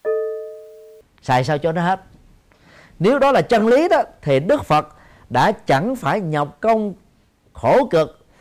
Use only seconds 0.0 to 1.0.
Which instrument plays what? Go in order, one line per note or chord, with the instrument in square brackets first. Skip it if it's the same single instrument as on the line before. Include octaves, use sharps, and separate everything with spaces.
[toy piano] A4 D#5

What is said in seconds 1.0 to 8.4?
Xài sao cho nó hết? Nếu đó là chân lý đó, thì đức phật đã chẳng phải nhọc công khổ cực